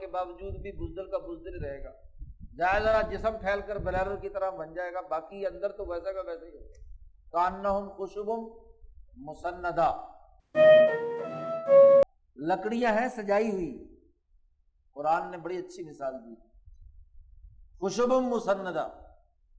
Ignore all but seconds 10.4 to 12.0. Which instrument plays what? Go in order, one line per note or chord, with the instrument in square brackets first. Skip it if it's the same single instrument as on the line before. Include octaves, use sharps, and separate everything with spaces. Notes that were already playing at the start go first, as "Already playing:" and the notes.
[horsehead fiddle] D#5
A#4
E5
C#5